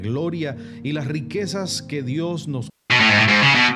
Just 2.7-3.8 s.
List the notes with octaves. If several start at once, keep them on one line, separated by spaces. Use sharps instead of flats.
B2
A2
G#2
A2
G#2
C#3
B2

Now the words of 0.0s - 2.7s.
gloria y las riquezas que Dios nos